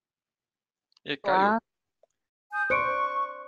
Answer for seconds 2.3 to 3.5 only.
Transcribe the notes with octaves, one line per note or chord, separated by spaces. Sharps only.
G#5 D#6 G6
C5 D5 C#6 F#6 C#7 D7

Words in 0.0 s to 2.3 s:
E caiu. lá,